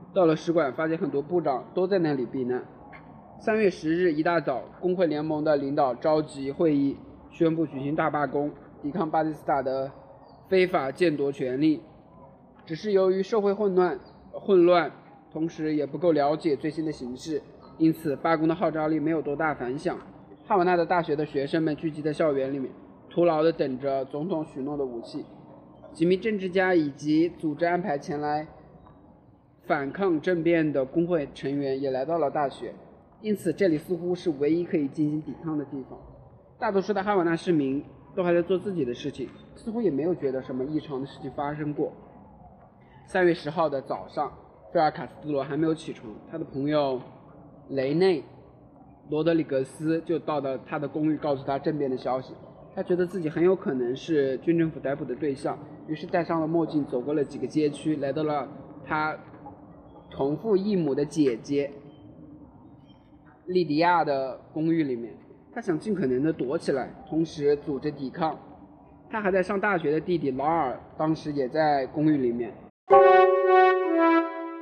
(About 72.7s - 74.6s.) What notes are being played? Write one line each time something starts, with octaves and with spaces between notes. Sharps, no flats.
F#4 G4 C#5 G5 C#6
F#4
E4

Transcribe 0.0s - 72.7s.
到了使馆，发现很多部长都在那里避难。三月十日一大早，工会联盟的领导召集会议，宣布举行大罢工，抵抗巴蒂斯塔的非法建夺权力。只是由于社会混乱，混乱，同时也不够了解最新的形势，因此罢工的号召力没有多大反响。哈瓦那的大学的学生们聚集在校园里面，徒劳地等着总统许诺的武器。几名政治家以及组织安排前来反抗政变的工会成员也来到了大学，因此这里似乎是唯一可以进行抵抗的地方。大多数的哈瓦那市民都还在做自己的事情，似乎也没有觉得什么异常的事情发生过。三月十号的早上，菲尔卡斯特罗还没有起床，他的朋友雷内。罗德里格斯就到了他的公寓，告诉他政变的消息。他觉得自己很有可能是军政府逮捕的对象，于是戴上了墨镜，走过了几个街区，来到了他同父异母的姐姐莉迪亚的公寓里面。他想尽可能的躲起来，同时组织抵抗。他还在上大学的弟弟劳尔当时也在公寓里面。